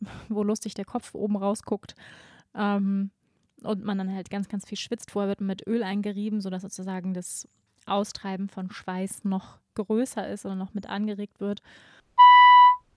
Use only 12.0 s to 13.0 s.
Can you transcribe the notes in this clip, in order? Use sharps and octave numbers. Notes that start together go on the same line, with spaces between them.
B5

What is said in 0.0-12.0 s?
wo lustig der Kopf oben rausguckt. Ähm, und man dann halt ganz, ganz viel schwitzt. Vorher wird man mit Öl eingerieben, sodass sozusagen das Austreiben von Schweiß noch größer ist oder noch mit angeregt wird.